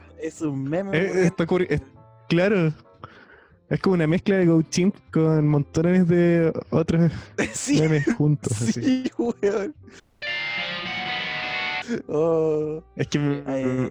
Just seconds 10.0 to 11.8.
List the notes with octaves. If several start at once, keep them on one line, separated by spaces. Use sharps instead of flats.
D5 F5
F3
A#2 F#5
D#3 B3
D4 F#4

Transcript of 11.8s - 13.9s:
Oh, Es que mm, Ay.